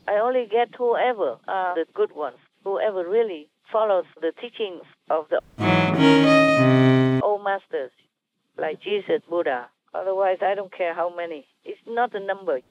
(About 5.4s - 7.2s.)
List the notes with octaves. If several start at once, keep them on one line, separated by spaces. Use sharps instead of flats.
G#2 E3 F#3
D#3 C#4 A#4
D#5
C3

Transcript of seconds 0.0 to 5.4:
I only get whoever are the good ones, whoever really follows the teachings of the